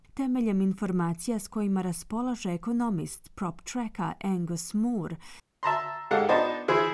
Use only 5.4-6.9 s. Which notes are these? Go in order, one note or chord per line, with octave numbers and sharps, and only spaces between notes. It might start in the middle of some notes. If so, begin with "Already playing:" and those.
E5 A5 A#5 C6
G#2 G#3 G4 A4 F5 F#5
B3 D4 D#4 C5 A5
E3 E4 G#4 C5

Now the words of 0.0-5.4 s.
Temeljem informacija s kojima raspolaže ekonomist prop tracka Angus Moore,